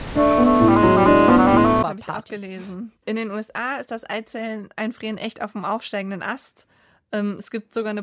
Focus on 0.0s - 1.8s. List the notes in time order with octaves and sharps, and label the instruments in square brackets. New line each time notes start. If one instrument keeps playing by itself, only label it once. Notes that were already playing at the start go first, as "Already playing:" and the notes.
[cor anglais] A3 [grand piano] D4
[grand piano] B3
[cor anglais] A3
[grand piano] A2
[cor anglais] G3
G#3
[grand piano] F#3
[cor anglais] G3
[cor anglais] G#3 [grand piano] D4
[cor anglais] F3 [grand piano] B3
[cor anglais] F#3
[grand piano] A2 [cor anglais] G3
[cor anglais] G#3
A3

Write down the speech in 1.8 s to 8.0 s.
das habe ich auch gelesen. In den USA ist das Eizellen-Einfrieren echt auf dem aufsteigenden Ast. Ähm, es gibt sogar eine